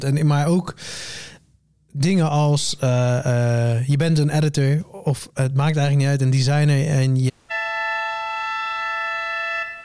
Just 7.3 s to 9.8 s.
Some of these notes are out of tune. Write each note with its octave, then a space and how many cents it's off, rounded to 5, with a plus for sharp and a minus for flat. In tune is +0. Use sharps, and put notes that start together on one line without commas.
E5 +20 A5 +0